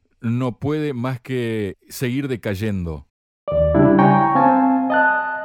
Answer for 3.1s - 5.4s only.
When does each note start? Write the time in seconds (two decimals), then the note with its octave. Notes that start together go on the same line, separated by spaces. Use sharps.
3.48 D#2 D5
3.75 C#3 G3 D4 E4
3.99 C#5 G5 G#5 A#5 C#6
4.35 C4 F5 G#5 A5
4.90 D#5 A5 F#6